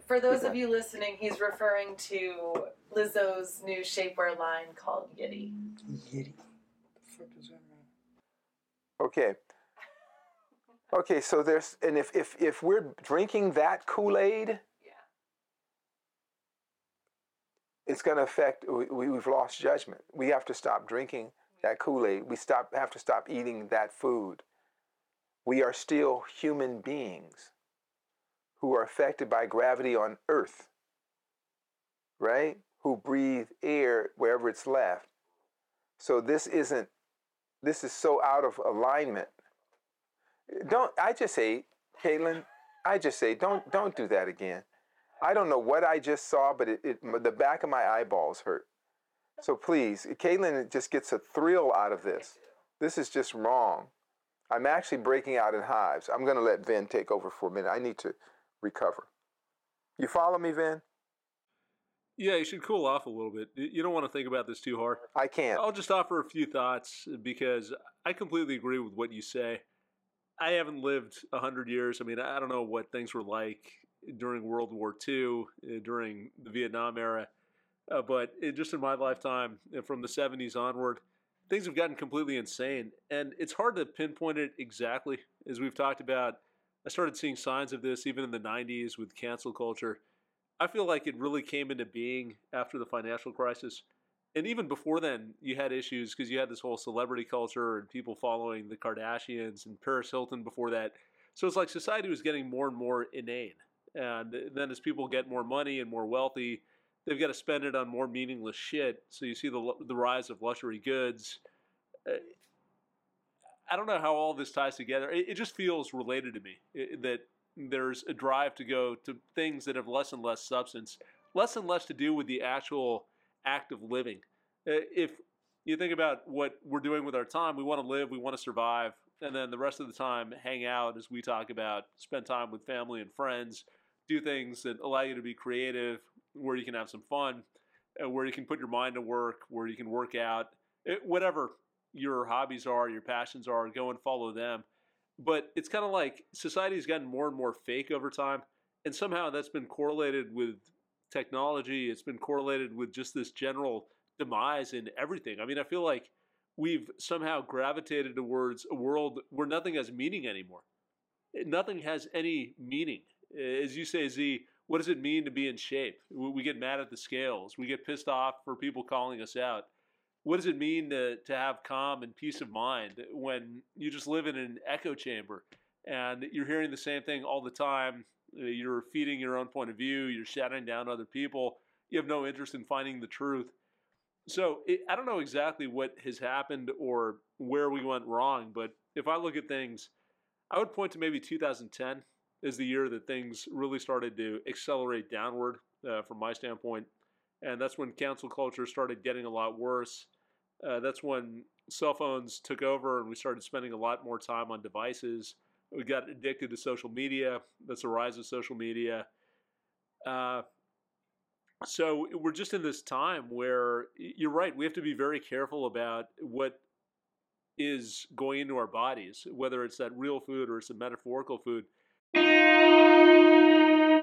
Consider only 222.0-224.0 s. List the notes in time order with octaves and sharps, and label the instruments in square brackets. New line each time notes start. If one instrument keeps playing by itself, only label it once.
[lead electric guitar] D#4 [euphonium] F4